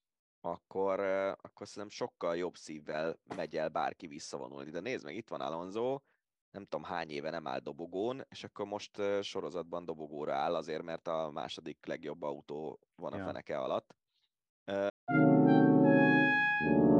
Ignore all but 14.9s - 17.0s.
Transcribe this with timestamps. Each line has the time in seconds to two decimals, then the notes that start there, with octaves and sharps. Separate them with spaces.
15.09 C3 D#3 F#3 A3 C#4 F5
15.47 G5
15.85 G#5
16.61 D#2 C#3 F#3 A3 D4